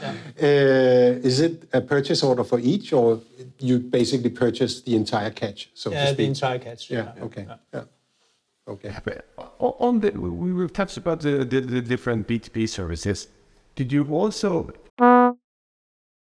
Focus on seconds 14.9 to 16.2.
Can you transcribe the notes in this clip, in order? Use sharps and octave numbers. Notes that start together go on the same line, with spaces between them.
B3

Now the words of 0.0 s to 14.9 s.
Uh, is it a purchase order for each or you basically purchase the entire catch, so to speak? entire catch. Yeah, okay. Yeah. Okay. But on the, we we touched about the, the, the different BTP services. Did you also